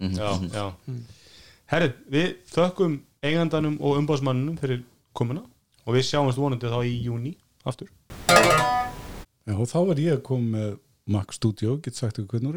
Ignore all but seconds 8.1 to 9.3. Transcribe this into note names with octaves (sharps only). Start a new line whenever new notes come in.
F3
A2
F3
D#3
B3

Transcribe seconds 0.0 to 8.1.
Já, já. Herri, við þökkum eigandanum og umbóðsmannunum fyrir komuna og við sjáumst vonandi þá í júni aftur.